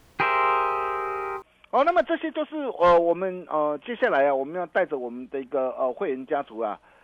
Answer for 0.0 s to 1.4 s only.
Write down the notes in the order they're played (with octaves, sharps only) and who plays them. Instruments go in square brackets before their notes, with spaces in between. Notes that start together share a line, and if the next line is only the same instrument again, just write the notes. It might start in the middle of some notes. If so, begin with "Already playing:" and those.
[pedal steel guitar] G4 G#4 A#4 C5 E5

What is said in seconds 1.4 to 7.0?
哦，那么这些就是呃我们呃接下来啊，我们要带着我们的一个呃会员家族啊。